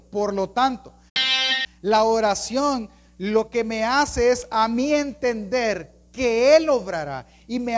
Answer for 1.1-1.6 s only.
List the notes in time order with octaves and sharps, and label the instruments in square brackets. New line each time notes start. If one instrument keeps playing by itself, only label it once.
[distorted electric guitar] C4